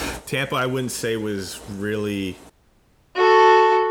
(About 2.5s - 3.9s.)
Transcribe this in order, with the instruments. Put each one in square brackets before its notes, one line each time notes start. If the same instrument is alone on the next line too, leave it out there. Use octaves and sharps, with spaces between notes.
[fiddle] F#4 A4